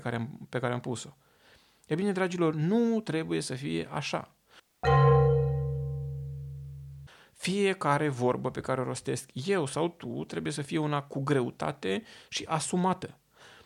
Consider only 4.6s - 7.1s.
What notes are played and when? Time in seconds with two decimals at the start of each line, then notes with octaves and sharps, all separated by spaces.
4.83 D2 C#3 A#4 B4 G5 C6